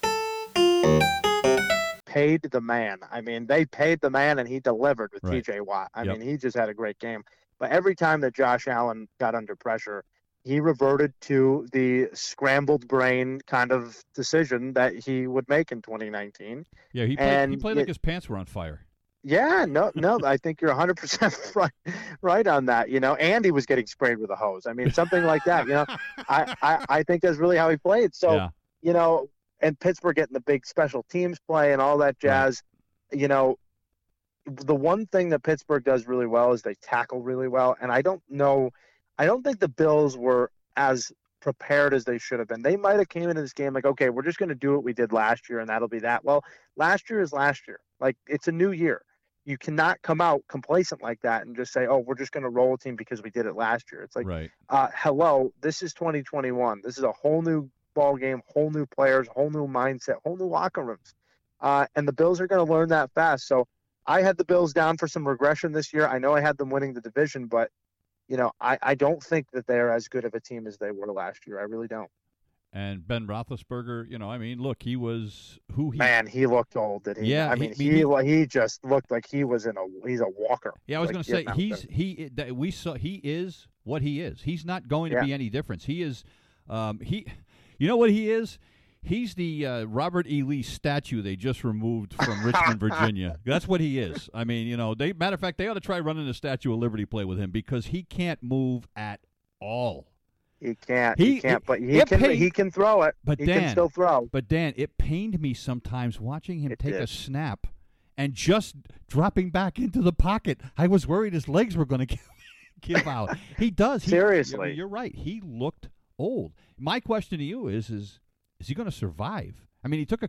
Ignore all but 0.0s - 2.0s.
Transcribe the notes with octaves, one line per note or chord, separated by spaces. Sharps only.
A4
F4
D#2
G5
G#4
C3
F#5
E5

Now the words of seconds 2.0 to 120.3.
paid the man. I mean, they paid the man and he delivered with Right. TJ Watt. I Yep. mean, he just had a great game. But every time that Josh Allen got under pressure, he reverted to the scrambled brain kind of decision that he would make in 2019. Yeah, he played, he played y- like his pants were on fire. Yeah, no, no, I think you're 100% right, right on that. You know, Andy was getting sprayed with a hose. I mean, something like that. You know, I, I, I think that's really how he played. So, yeah. you know, and Pittsburgh getting the big special teams play and all that jazz. You know, the one thing that Pittsburgh does really well is they tackle really well. And I don't know, I don't think the Bills were as prepared as they should have been. They might have came into this game like, okay, we're just going to do what we did last year and that'll be that. Well, last year is last year. Like it's a new year. You cannot come out complacent like that and just say, "Oh, we're just going to roll a team because we did it last year." It's like, right. uh, hello, this is 2021. This is a whole new ball game, whole new players, whole new mindset, whole new locker rooms. Uh, and the Bills are going to learn that fast. So I had the Bills down for some regression this year. I know I had them winning the division, but you know, I, I don't think that they're as good of a team as they were last year. I really don't. And Ben Roethlisberger, you know, I mean, look, he was who he. Man, he looked old, did he? Yeah, I mean, he- he, he just looked like he was in a he's a walker. Yeah, I was Like, going to say he's he that we saw he is what he is. He's not going to be any difference. He is um, he you know what he is? He's the uh, Robert E. Lee statue they just removed from Richmond, Virginia. That's what he is. I mean, you know, they matter of fact, they ought to try running a Statue of Liberty play with him because he can't move at all. He can't. He- He, can't. But he can. paid- he can throw it. But he Dan- can still throw. But Dan, it pained me sometimes watching him It take a snap and just dropping back into the pocket. I was worried his legs were going to give out. He does. He, Seriously. You're right. He looked old. My question to you is: is is he going to survive I mean, he took a